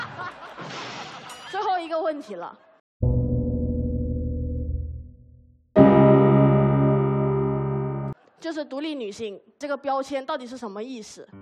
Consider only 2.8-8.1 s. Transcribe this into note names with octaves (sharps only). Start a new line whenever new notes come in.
D#1 A#1 B2
C#2 C#3 G3 D#5